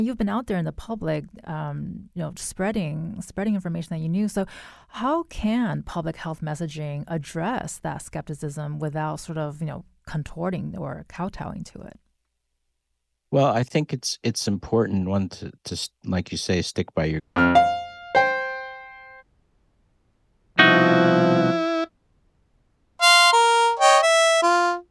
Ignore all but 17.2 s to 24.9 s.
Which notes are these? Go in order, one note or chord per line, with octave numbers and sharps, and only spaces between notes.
F2 F6
F5
C5 G5
C2 B2 F3 D#4 E4 F#4
F5 C6
A#4
C#5 D#5 G5
E5
F4